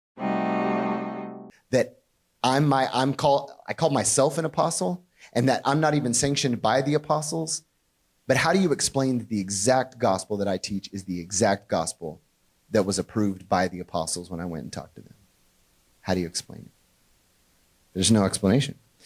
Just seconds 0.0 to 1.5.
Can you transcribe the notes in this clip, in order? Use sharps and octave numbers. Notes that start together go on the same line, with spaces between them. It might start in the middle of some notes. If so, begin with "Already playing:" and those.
C3 G3 A3 D#4 F#4